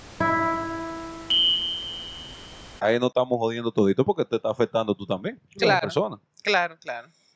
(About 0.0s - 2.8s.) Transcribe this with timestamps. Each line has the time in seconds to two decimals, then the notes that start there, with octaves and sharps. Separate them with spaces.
0.20 E4
1.30 F#7 G7